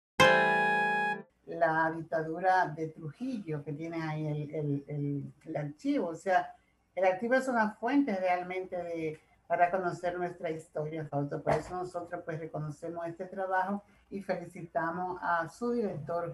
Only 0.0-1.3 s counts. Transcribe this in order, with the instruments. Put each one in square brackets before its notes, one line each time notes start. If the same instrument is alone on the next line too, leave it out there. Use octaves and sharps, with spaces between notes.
[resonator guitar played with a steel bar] E3 G3 A3 [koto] C5 [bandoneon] G#5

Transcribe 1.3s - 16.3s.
la dictadura de Trujillo que tiene ahí el, el- el- el archivo. O sea, el archivo es una fuente realmente de para conocer nuestra historia, Fausto. Por eso nosotros pues reconocemos este trabajo y felicitamos a su director